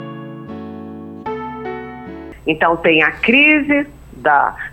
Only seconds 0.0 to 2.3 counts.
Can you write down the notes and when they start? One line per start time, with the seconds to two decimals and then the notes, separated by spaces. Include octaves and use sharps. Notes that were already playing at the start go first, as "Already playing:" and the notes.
Already playing: C#3 E3 A3 D4 C#5
0.47 F#2 E3 A3 C#4 F#4
1.25 D2 C#3 F#3 B3 A4
1.65 F#4
2.04 D2 D3 F#3 C#4 E4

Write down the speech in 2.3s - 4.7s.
Então tem a crise da